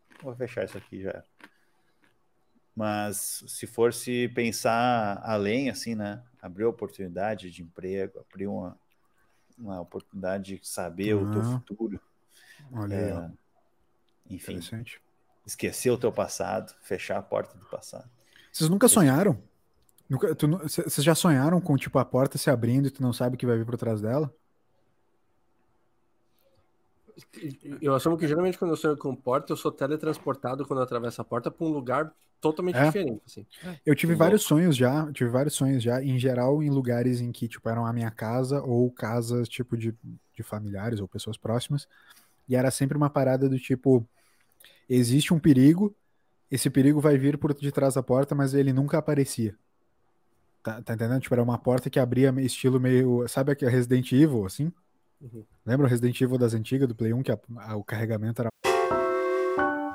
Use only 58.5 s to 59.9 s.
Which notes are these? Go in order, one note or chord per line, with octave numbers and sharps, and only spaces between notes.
F#4 G4 A4 C5 F5 A#5 C6 B6
E4 E5 A#5 E6
D4 G5 C#6 F#6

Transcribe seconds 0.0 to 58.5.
vou fechar isso aqui já. Mas se for se pensar além, assim, né? Abrir oportunidade de emprego, abrir uma, uma oportunidade de saber o teu Ah. futuro, Olha aí, é, enfim, interessante. esquecer o teu passado, fechar a porta do passado. Vocês nunca sonharam? Vocês já sonharam com, tipo, a porta se abrindo e tu não sabe o que vai vir por trás dela? Eu assumo que geralmente quando eu sonho com porta, eu sou teletransportado quando eu atravesso a porta para um lugar totalmente É? diferente. Assim. Eu tive vários sonhos já, tive vários sonhos já, em geral em lugares em que, tipo, eram a minha casa ou casas, tipo, de, de familiares ou pessoas próximas. E era sempre uma parada do tipo, existe um perigo, esse perigo vai vir por detrás da porta, mas ele nunca aparecia. Tá, tá entendendo? Tipo, era uma porta que abria estilo meio, sabe aquele Resident Evil, assim? Uhum. Lembra o Resident Evil das antigas, do Play 1, que a- a- o carregamento era